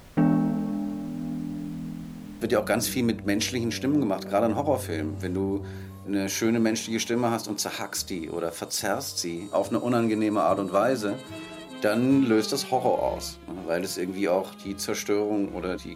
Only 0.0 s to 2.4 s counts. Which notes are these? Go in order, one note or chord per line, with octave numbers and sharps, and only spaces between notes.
E3 G#3 B3 D4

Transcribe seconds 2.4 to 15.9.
wird ja auch ganz viel mit menschlichen Stimmen gemacht, gerade in Horrorfilmen. Wenn du eine schöne menschliche Stimme hast und zerhackst die oder verzerrst sie auf eine unangenehme Art und Weise, dann löst das Horror aus, weil es irgendwie auch die Zerstörung oder die